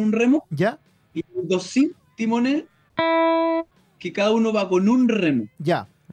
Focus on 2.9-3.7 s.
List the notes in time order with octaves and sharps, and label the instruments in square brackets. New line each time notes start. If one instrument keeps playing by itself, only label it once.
[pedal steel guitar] E4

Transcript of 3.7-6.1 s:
que cada uno va con un remo. Ya.